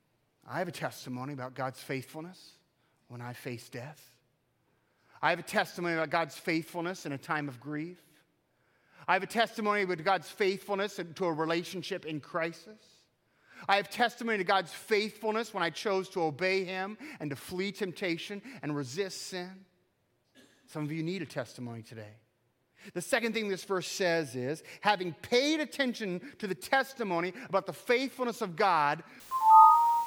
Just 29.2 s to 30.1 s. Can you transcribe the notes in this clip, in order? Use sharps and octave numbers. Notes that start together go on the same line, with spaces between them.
C6
A5
D#6
A#5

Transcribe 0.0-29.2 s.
I have a testimony about God's faithfulness when I face death. I have a testimony about God's faithfulness in a time of grief. I have a testimony about God's faithfulness to a relationship in crisis. I have testimony to God's faithfulness when I chose to obey Him and to flee temptation and resist sin. Some of you need a testimony today. The second thing this verse says is having paid attention to the testimony about the faithfulness of God,